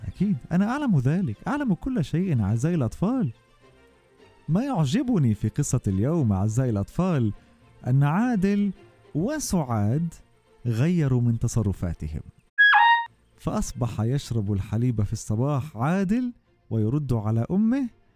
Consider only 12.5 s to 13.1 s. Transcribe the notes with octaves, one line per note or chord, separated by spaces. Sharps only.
G#6
G#5
A#5